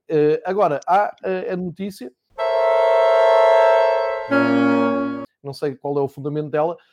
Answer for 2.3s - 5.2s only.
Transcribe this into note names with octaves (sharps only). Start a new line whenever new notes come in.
A4 A#4 C5 C#5 E5
A#2 C#4